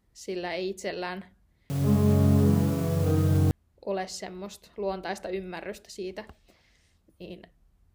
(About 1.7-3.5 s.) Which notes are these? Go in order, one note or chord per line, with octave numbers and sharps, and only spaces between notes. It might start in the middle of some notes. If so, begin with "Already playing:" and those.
Already playing: F#2 C#3
G#3
E3
F#2 C#3
D#3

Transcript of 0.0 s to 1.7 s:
sillä ei itsellään